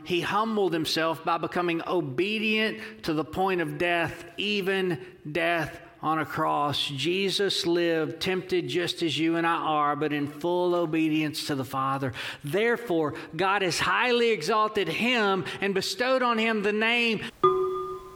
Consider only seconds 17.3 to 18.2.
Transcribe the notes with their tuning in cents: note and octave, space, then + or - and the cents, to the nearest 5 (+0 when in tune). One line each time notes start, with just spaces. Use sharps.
F#4 +15 D#6 -45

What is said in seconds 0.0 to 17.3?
he humbled himself by becoming obedient to the point of death, even death on a cross. Jesus lived tempted just as you and I are, but in full obedience to the Father. Therefore, God has highly exalted him and bestowed on him the name